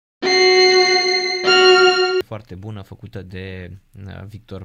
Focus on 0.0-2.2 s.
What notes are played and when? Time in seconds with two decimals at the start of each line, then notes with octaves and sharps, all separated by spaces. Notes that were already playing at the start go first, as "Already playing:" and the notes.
0.22 F#4 C7
1.44 F#4 F6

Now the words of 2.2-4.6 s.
foarte bună făcută de uh, Victor